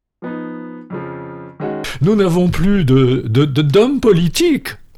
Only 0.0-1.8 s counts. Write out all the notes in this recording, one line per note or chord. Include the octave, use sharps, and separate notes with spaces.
F3 B3 D#4
F2 C#3 F3
D#3 G#3 C#4 F#4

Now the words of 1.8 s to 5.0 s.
Nous n'avons plus de, d'hommes politiques.